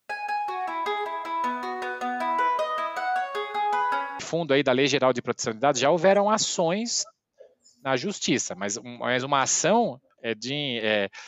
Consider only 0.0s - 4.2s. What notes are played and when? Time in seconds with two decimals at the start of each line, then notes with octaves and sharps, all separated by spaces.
0.10 G#5
0.29 G#5
0.48 F#4
0.67 E4
0.86 G#4
1.06 E4
1.25 E4
1.44 B3
1.63 F#4
1.82 B3
2.01 B3
2.20 E4
2.39 B4
2.59 D#5
2.78 E4
2.96 F#5
3.16 C#5
3.35 G#4
3.54 G#4
3.73 B4
3.92 C#4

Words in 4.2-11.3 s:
fundo aí da Lei Geral de Proteção de Dados, já houveram ações na justiça, mas, mas uma ação de é,